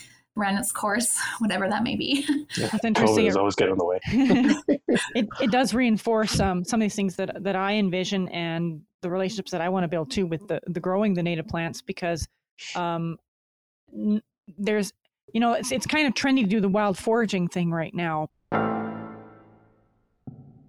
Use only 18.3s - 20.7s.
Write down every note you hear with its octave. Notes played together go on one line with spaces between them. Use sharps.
A1 G#2 G3 A3 C4 F5